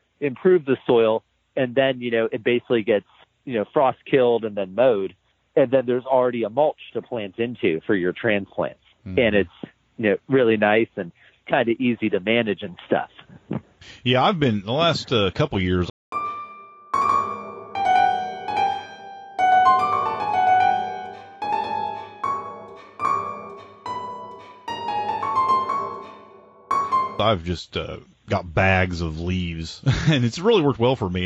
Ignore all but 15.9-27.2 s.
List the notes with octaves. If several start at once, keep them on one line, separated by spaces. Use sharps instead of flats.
D6
C#6
D6
C#6
G5
F#5
G5
G#5
G5
F#5
F#5
C6
D6
C#6
A5
G#5
F#5
F#5
G5
G#5
A5
G#5
C#6
D6
C#6
B5
A#5
G#5
A5
C#6
C6
C6
C#6
C#6
C6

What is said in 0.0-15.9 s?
improve the soil, and then you know it basically gets you know frost killed and then mowed, and then there's already a mulch to plant into for your transplants, Mhm. and it's you know really nice and kind of easy to manage and stuff. Yeah, I've been the last uh, couple years.